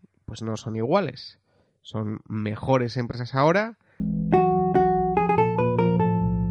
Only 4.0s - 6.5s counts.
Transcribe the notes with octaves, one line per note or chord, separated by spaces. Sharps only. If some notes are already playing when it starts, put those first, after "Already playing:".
Already playing: A1 E3 G#3 C4
E3
F#3 F#4
F#3
A#1 F#4
A#1
F3 G#4
G#4
A#2 A4
A#2 B4
F3 A#4
A2 A4
B1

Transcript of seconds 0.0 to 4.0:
pues no son iguales. Son mejores empresas ahora,